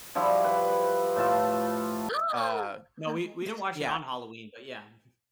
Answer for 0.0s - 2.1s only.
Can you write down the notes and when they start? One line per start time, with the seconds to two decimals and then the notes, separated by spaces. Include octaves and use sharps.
0.15 F3 G3 E4 F#4
0.44 B4
1.16 A2 A3 F4 A5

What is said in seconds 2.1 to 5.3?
Uh, no, we, we didn't watch Yeah. it on Halloween, but yeah,